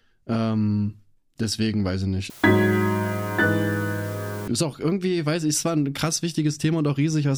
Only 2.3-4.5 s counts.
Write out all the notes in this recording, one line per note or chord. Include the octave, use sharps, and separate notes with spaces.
G#2 F#3 G#6 B6
G#2 E3 F#6 A6